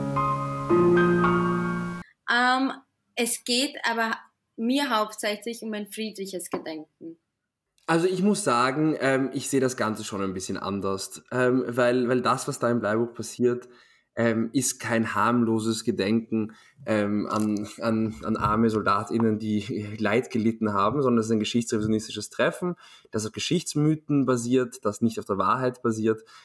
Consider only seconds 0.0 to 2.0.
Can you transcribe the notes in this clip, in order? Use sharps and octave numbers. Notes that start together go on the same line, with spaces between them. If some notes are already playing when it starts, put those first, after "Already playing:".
Already playing: C#3 G#3
C6 D#6
A#2 F3 G#3 C6 D#6
D#6 G6
C#6 F6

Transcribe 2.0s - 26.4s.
Ähm, es geht aber mir hauptsächlich um ein friedliches Gedenken. Also ich muss sagen, ähm, ich sehe das Ganze schon ein bisschen anders, ähm, weil, weil das, was da im Bleibuch passiert, ähm, ist kein harmloses Gedenken ähm, an, an, an arme SoldatInnen, die Leid gelitten haben, sondern es ist ein geschichtsrevisionistisches Treffen, das auf Geschichtsmythen basiert, das nicht auf der Wahrheit basiert